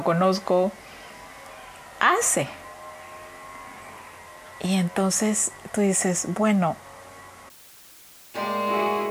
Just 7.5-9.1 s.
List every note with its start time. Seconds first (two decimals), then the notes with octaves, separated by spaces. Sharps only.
8.34 A2 G#3 A#3 G4 D5
8.67 E4 F#4 G#4